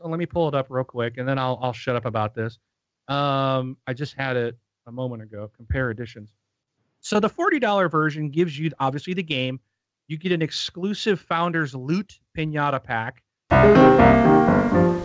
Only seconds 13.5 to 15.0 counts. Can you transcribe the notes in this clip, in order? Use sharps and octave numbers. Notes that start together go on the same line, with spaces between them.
C2
G#3
C3 D#3 C4
C4
C2 A#3
C3 D#3
G1
G2 F3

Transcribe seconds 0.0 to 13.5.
Let me pull it up real quick, and then I'll I'll shut up about this. Um, I just had it a moment ago. Compare editions. So the forty dollar version gives you obviously the game. You get an exclusive Founders Loot Pinata pack.